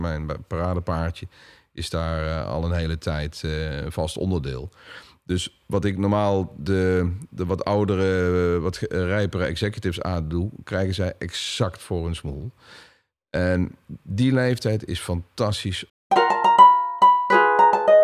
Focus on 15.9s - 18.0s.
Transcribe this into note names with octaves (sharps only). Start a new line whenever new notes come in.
G5
F4 A#4 F#5
A5
A#5
B5
B5
F4 G#4 B4
A#5
A5
D#5